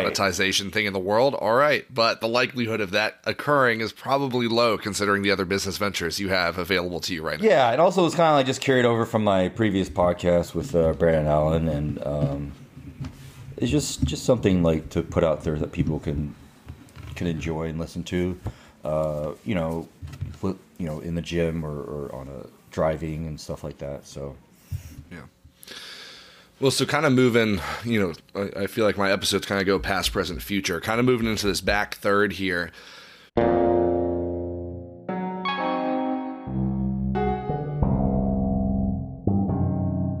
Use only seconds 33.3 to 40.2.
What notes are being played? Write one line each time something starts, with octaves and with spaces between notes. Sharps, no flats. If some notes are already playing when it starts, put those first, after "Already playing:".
F2 A#2
F#3
G#5 C#6
C4 D#4
C2
F#4 G#4
D3
F1 C2 C#3
G2
F#2 C3 D#3